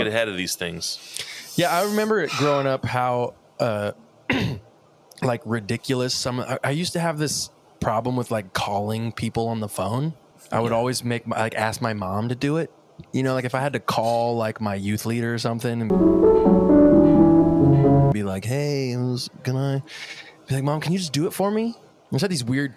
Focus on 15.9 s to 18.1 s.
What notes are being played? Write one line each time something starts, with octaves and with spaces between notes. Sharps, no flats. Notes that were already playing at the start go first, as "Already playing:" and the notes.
Already playing: F#3 G#4
E4
A4
F#3
D4
E3
E3
E4
C#3
C#3